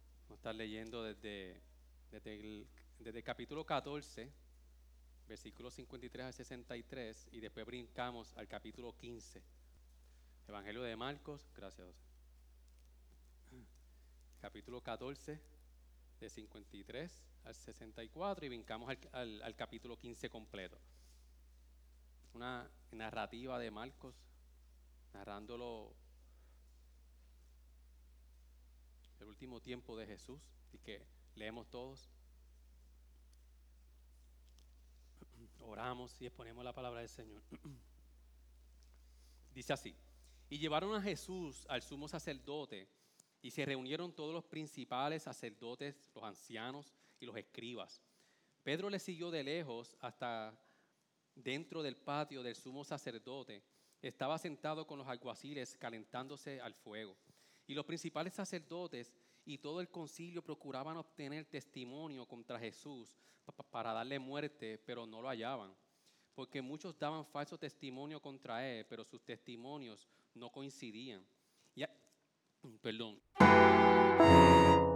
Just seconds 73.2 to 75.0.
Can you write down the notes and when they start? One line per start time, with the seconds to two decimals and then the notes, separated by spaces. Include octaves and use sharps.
73.40 F#2 E3 F#3 A3 G4 B4
74.20 F2 C#3 E4 A#5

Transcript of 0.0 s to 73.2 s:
Vamos a estar leyendo desde, desde, el, desde el capítulo 14, versículos 53 al 63, y después brincamos al capítulo 15. Evangelio de Marcos, gracias, José. Capítulo 14, de 53 al 64, y brincamos al, al- al capítulo 15 completo. Una narrativa de Marcos narrándolo el último tiempo de Jesús y que leemos todos. Oramos y exponemos la palabra del Señor. Dice así, y llevaron a Jesús al sumo sacerdote y se reunieron todos los principales sacerdotes, los ancianos y los escribas. Pedro le siguió de lejos hasta dentro del patio del sumo sacerdote, estaba sentado con los alguaciles calentándose al fuego. Y los principales sacerdotes y todo el concilio procuraban obtener testimonio contra Jesús pa- pa- para darle muerte, pero no lo hallaban. Porque muchos daban falso testimonio contra él, pero sus testimonios no coincidían. Y, perdón,